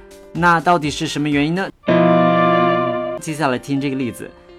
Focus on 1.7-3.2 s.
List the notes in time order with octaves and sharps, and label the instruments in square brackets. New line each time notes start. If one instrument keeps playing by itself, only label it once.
[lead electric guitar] B2 [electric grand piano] F3 E4 [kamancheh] F4 D5 [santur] D#5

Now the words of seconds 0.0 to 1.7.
那到底是什么原因呢？